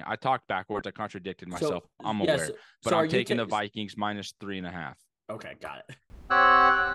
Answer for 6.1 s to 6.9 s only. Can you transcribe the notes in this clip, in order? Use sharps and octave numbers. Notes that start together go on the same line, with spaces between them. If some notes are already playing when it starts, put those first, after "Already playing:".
C4 G4 C#5 F#5 E6 F#6